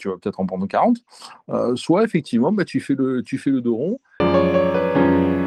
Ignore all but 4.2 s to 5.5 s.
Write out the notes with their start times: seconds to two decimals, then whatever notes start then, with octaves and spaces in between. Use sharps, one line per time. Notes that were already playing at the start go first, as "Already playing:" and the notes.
Already playing: F#2 F3 G#3 D5
4.34 C#5
4.54 C#5
4.74 B4
4.95 F#2 F3 G#3 C#4